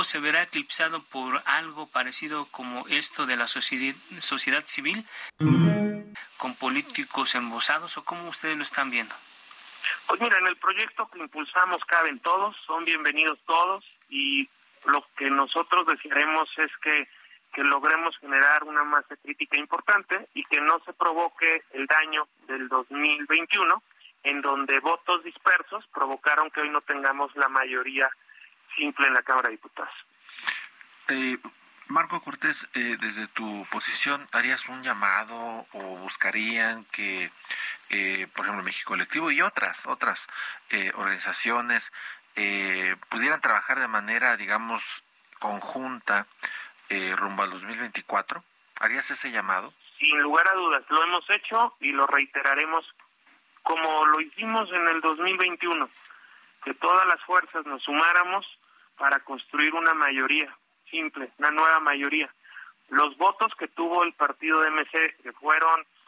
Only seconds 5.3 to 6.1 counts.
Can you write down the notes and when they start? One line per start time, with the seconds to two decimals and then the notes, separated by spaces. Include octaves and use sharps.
5.41 D#3
5.46 C3
5.52 F3
5.58 E3
5.64 G#3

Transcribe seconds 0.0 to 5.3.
¿Se verá eclipsado por algo parecido como esto de la sociedad, civil